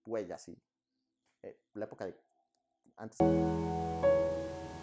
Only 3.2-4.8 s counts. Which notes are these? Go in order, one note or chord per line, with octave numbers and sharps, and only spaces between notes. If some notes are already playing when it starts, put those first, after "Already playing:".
Already playing: E2 E3 G#3 C#5 F#5
C#5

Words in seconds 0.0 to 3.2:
güey, así, eh, la época de antes